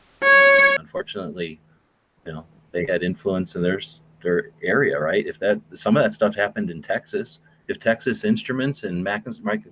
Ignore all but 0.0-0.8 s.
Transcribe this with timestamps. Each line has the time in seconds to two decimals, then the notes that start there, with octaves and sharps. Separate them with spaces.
0.24 C#5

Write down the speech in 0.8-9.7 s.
Unfortunately, you know, they had influence in their their area, right? If that some of that stuff happened in Texas, if Texas Instruments and Mac, Mic-